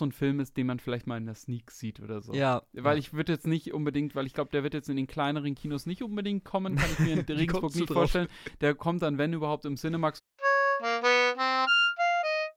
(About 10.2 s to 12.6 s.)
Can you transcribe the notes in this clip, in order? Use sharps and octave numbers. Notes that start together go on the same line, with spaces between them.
C#5
A#3
B3
C4
F6
F5
D#5